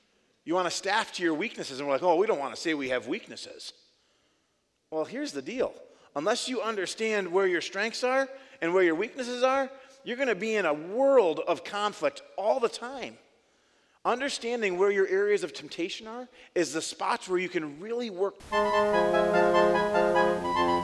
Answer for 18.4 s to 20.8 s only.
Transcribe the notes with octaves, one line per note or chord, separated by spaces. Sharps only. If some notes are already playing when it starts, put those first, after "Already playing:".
G#3 A5 C6
B5
G#3 A5 C6
F3 G#5 B5
G#3 E5 G#5
F3 F5 A5
G#3 A5 C6
G#3 G#5 B5
F3 F5 A5
G#3 G#5 B5
F2
B5
F2 A5 C6
B5